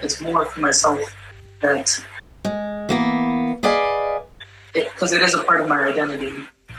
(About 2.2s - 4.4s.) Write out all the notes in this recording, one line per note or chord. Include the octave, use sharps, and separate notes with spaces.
G#3
E3 A#3 B3
G#4 B4 D5 D#5 F5 G#5